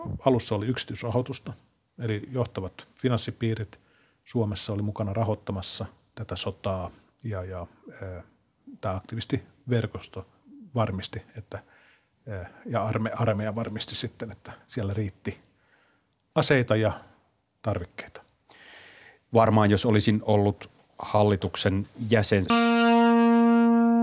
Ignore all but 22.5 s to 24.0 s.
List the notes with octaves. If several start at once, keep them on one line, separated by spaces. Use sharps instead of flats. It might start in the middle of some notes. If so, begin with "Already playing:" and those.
Already playing: A#3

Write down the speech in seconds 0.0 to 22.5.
alussa oli yksityisrahoitusta, eli johtavat finanssipiirit Suomessa oli mukana rahoittamassa tätä sotaa ja, ja eh, tämä aktivistiverkosto varmisti, että ja arme, armeija varmisti sitten, että siellä riitti aseita ja tarvikkeita. Varmaan jos olisin ollut hallituksen jäsen